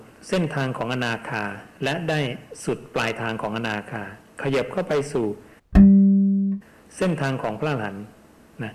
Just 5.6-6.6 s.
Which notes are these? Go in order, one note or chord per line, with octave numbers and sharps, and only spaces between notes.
G3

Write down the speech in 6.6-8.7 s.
เส้นทางของพระอรหันต์น